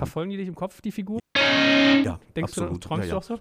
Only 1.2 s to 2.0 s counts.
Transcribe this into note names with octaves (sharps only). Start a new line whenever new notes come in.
C#4 D#4